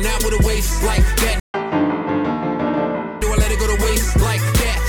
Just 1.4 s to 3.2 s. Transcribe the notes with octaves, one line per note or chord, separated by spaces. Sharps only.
A1 G4
G2 D3 F3 D#4
A1
G2 D3 F3
D#2
D3 F3
D#2 D4
D#4
D3 F3 D4
A1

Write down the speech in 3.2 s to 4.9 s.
Do I let it go to waste like that?